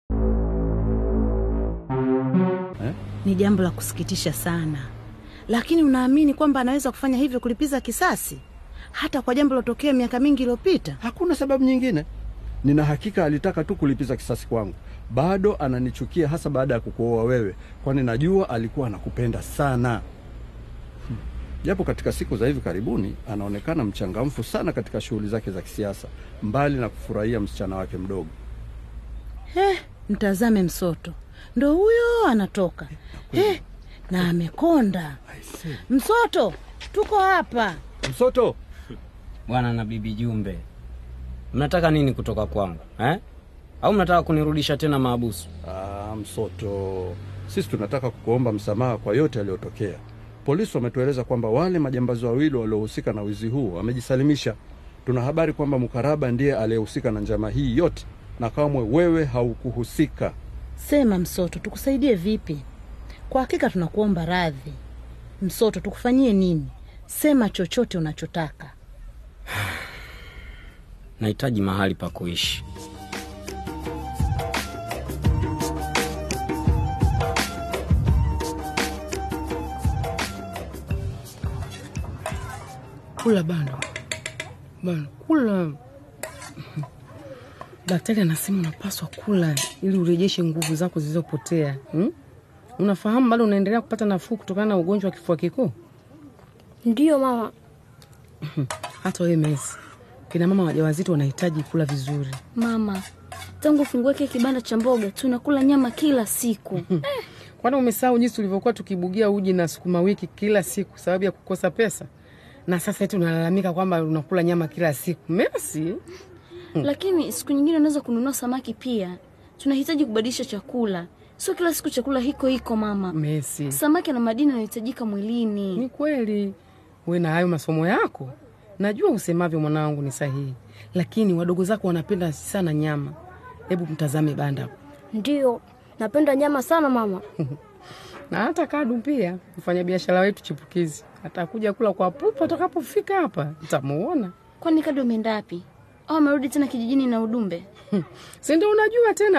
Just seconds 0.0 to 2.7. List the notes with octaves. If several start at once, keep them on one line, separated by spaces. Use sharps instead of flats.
A1
C3
F#3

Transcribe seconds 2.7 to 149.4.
eh? Ni jambo la kusikitisha sana, lakini unaamini kwamba anaweza kufanya hivyo kulipiza kisasi hata kwa jambo lilotokea miaka mingi iliyopita? Hakuna sababu nyingine. Nina hakika alitaka tu kulipiza kisasi kwangu. Bado ananichukia hasa baada ya kukuoa wewe, kwani najua alikuwa anakupenda sana. Japo katika siku za hivi karibuni anaonekana mchangamfu sana katika shughuli zake za kisiasa, mbali na kufurahia msichana wake mdogo. Eh, mtazame Msoto, ndo huyo anatoka. eh, na amekonda. Msoto, tuko hapa. Msoto, Bwana na bibi Jumbe, mnataka nini kutoka kwangu eh? Au mnataka kunirudisha tena maabusu? Ah, Msoto, sisi tunataka kukuomba msamaha kwa yote yaliyotokea. Polisi wametueleza kwamba wale majambazi wawili waliohusika na wizi huu wamejisalimisha. Tuna habari kwamba Mkaraba ndiye aliyehusika na njama hii yote, na kamwe wewe haukuhusika. Sema Msoto, tukusaidie vipi? Kwa hakika tunakuomba radhi. Msoto, tukufanyie nini? Sema chochote unachotaka. Nahitaji mahali pa kuishi. Kula bana bana, kula. Daktari anasema unapaswa kula ili urejeshe nguvu zako zilizopotea hmm? Unafahamu bado unaendelea kupata nafuu kutokana na ugonjwa wa kifua kikuu? Ndiyo mama. Hata wewe Messi, kina mama wajawazito wanahitaji kula vizuri. Mama, tangu ufungue kile kibanda cha mboga tunakula nyama kila siku. Kwani umesahau jinsi tulivyokuwa tukibugia uji na sukuma wiki kila siku sababu ya kukosa pesa, na sasa eti unalalamika kwamba unakula nyama kila siku? Messi, Lakini siku nyingine unaweza kununua samaki pia. Tunahitaji kubadilisha chakula, sio kila siku chakula hiko hiko mama. Messi, Samaki na madini yanahitajika mwilini. Ni kweli we na hayo masomo yako, najua usemavyo mwanangu ni sahihi, lakini wadogo zako wanapenda sana nyama. Hebu mtazame banda Ndiyo, napenda nyama sana mama. na hata Kadu pia, mfanyabiashara wetu chipukizi, atakuja kula kwa pupa atakapofika hapa, nitamuona. Kwani Kado umeenda wapi? Au amerudi tena kijijini na udumbe? Si ndio? Unajua tena,